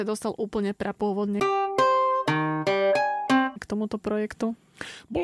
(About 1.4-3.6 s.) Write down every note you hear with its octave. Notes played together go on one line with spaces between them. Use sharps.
G4
C5
D#3
G3
G#5
C4